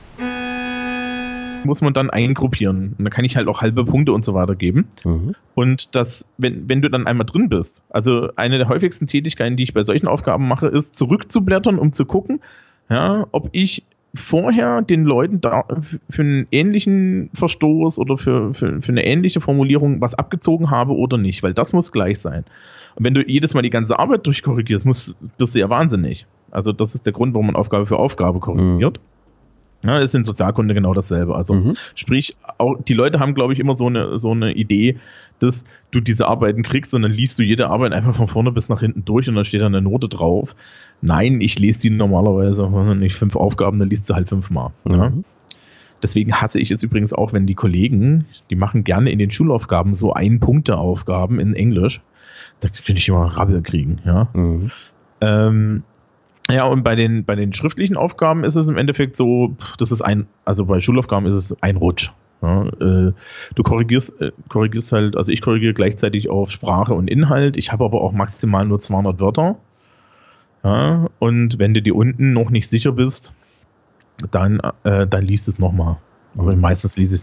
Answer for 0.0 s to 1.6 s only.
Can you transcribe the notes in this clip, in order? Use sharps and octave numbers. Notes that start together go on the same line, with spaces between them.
B3 G#5